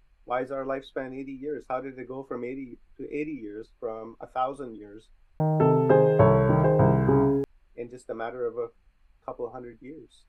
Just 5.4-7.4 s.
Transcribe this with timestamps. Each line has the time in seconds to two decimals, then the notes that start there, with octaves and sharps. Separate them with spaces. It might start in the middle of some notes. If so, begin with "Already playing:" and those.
Already playing: D#3
5.60 C3 A4
5.89 D#3 G#4 C5
6.19 C2 A4 C#5
6.49 D#3
6.63 G#4 C5
6.79 C2
7.08 C#3 G#4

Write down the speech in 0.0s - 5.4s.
Why is our lifespan 80 years? How did it go from 80 to 80 years from a thousand years